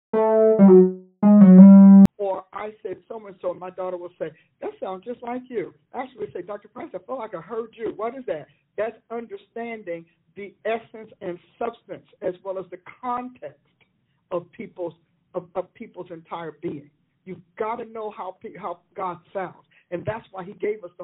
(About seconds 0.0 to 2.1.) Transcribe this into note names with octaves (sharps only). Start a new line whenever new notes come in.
A3
G3
F#3
G#3
F#3
G3